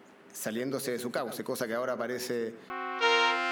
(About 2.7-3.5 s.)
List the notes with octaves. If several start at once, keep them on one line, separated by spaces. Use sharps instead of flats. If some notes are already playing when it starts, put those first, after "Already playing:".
Already playing: C4 F#4
C4 F4 A#4